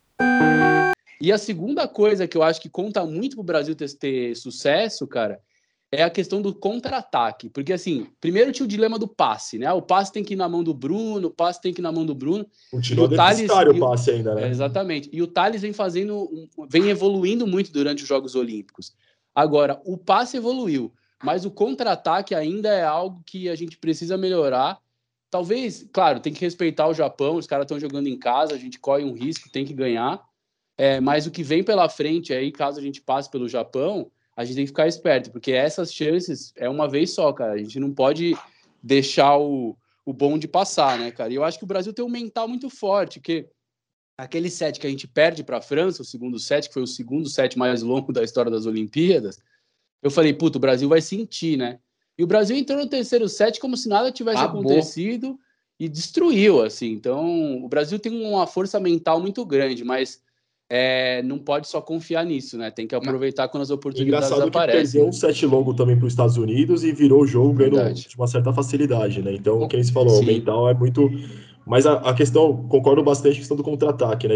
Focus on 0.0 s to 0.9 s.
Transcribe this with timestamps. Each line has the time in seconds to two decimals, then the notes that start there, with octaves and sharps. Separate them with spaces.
0.20 B3 G5
0.40 D#3
0.61 F#4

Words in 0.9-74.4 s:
E a segunda coisa que eu acho que conta muito para o Brasil ter, ter, sucesso, cara, é a questão do contra-ataque. Porque, assim, primeiro tinha o dilema do passe, né? O passe tem que ir na mão do Bruno, o passe tem que ir na mão do Bruno. Continua deficitário o passe ainda, né? É, exatamente. E o Thales vem fazendo, vem evoluindo muito durante os Jogos Olímpicos. Agora, o passe evoluiu, mas o contra-ataque ainda é algo que a gente precisa melhorar. Talvez, claro, tem que respeitar o Japão, os caras estão jogando em casa, a gente corre um risco, tem que ganhar. É, mas o que vem pela frente aí, caso a gente passe pelo Japão, a gente tem que ficar esperto, porque essas chances é uma vez só, cara. A gente não pode deixar o, o bonde passar, né, cara? E eu acho que o Brasil tem um mental muito forte, que aquele set que a gente perde para a França, o segundo set, que foi o segundo set mais longo da história das Olimpíadas, eu falei, puto, o Brasil vai sentir, né? E o Brasil entrou no terceiro set como se nada tivesse Acabou. acontecido e destruiu, assim. Então, o Brasil tem uma força mental muito grande, mas é, não pode só confiar nisso, né? Tem que aproveitar quando as oportunidades Engraçado aparecem. Que perdeu um set longo também para os Estados Unidos e virou o jogo ganhando de uma certa facilidade, né? Então, o que eles falou, Sim. o mental é muito mas a, a, questão, concordo bastante com a questão do contra-ataque, né?